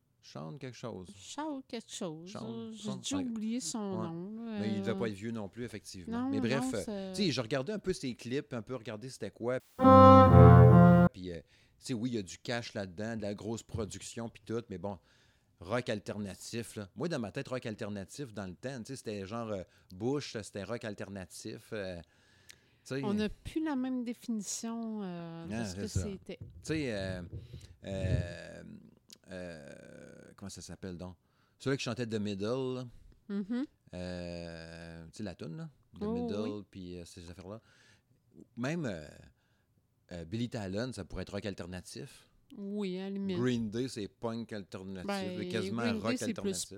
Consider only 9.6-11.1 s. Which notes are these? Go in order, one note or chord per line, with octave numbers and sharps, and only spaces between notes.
G2 C4
F2 B2
F3